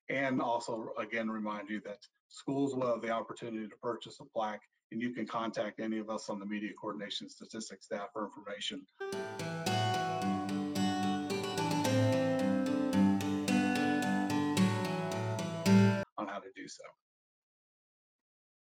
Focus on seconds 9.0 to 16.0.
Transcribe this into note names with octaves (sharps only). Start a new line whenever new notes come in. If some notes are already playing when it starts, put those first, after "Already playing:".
Already playing: G4
A2
E3
A2 F#4
E3
G2
D3
G2 F#4
D3
A2 G4
F#4
E3 D4
D4
A2 C4
E3
G2
D3
G2
D3
G2 B3
D3
G2
D3
A2 F#3
E3
A2
E3
A2 G3